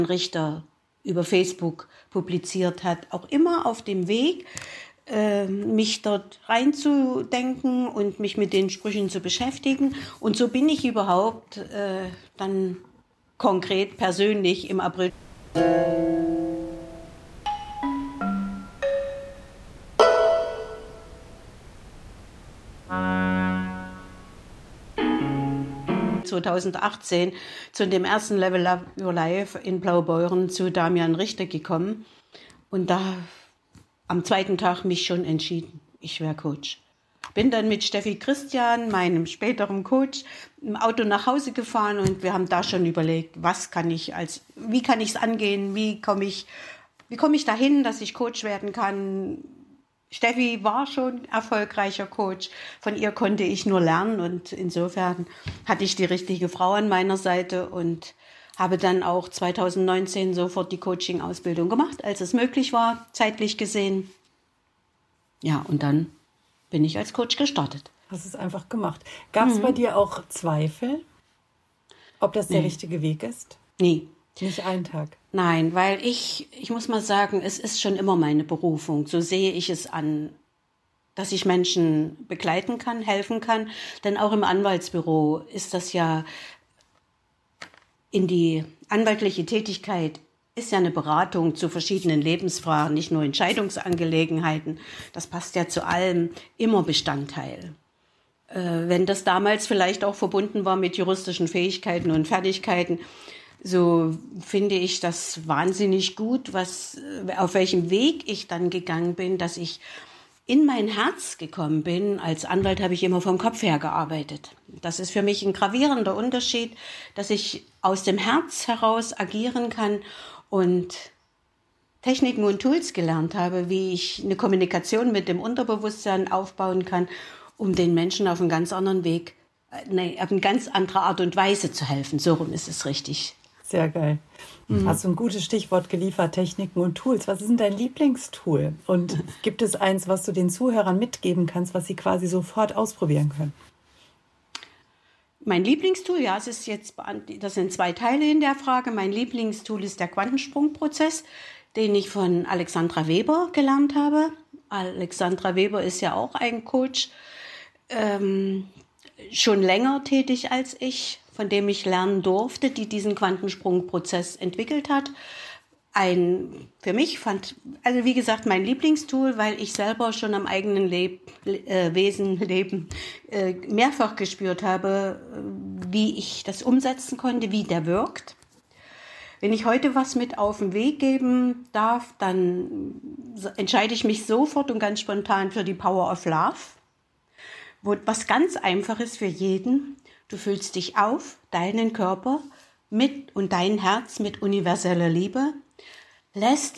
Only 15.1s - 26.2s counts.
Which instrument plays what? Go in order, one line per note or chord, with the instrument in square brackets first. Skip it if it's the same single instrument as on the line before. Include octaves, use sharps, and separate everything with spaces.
[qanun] E3 F3 C#5
[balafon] G#5
C#4
G3
C#5
[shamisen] A4 B4 E5
[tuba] F#2 [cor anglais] F#3
[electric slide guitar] B3 D#4 F#4 G#4 A4
C#3 C#4
E3 F#3 G3 A3 A#3 F4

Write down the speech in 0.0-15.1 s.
Richter über Facebook publiziert hat, auch immer auf dem Weg, äh, mich dort reinzudenken und mich mit den Sprüchen zu beschäftigen. Und so bin ich überhaupt äh, dann konkret persönlich im April